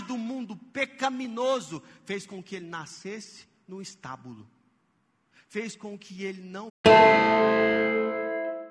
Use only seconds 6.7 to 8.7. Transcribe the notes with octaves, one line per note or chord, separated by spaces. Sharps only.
A3 E4 C5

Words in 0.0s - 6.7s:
do mundo pecaminoso fez com que ele nascesse no estábulo, fez com que ele não